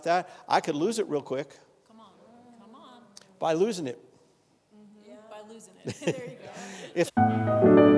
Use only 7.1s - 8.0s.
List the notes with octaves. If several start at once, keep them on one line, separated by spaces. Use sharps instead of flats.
A2 F#5
D#5
F#3 A3 D4
D5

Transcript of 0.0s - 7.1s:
that. I could lose it real quick Come on. Come on. by losing it. Yeah. By losing it. there you go. If